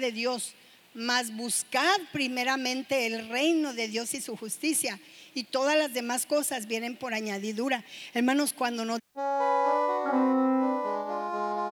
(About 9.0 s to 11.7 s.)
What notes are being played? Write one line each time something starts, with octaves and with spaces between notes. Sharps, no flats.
C#4
B4
D4
F#4
C#4
C4 B4
B4
D4
G#3
F4
G#3
F4